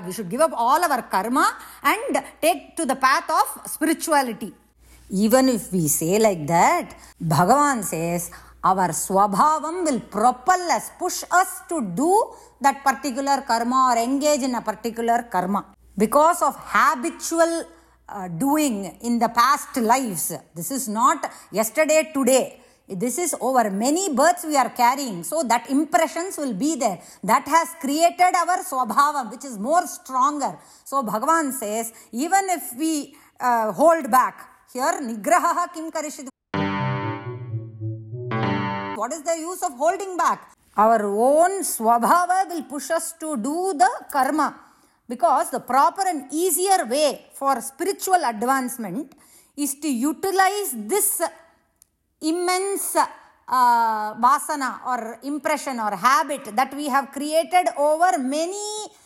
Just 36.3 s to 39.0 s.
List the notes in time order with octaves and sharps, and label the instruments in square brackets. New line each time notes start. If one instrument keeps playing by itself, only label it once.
[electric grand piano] G2 [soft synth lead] D#3
[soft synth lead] C3
A2
B2
A2
A2
B2
[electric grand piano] A2
G2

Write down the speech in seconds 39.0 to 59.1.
What is the use of holding back? Our own swabhava will push us to do the karma. Because the proper and easier way for spiritual advancement is to utilize this immense uh, vasana or impression or habit that we have created over many